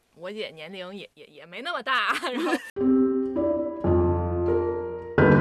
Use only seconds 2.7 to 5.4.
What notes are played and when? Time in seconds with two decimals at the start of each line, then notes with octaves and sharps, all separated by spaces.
2.76 C4 G4
3.36 E4 D5
3.84 F2 F3 F4
4.48 A#4
5.18 G1 D#2 D#3 B4 F6 G6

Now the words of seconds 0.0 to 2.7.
我姐年龄也也也没那么大，然后